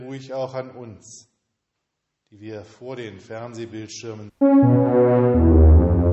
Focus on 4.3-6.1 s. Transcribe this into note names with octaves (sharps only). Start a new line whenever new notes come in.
C#4
B2
E2
D#2
F2
F2